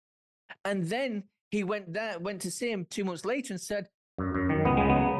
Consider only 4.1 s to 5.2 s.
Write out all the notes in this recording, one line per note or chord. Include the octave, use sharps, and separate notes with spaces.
F#2
F#2
D#3
C#2 B3
C#3 G#3
B3
F#3